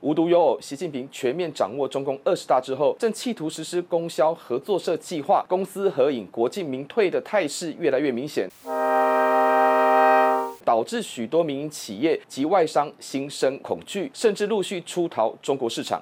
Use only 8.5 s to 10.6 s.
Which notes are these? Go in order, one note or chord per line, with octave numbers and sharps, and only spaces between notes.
C4 G4 A#4 D#5 G5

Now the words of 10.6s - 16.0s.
导导致许多民营企业及外商心生恐惧，甚至陆续出逃中国市场。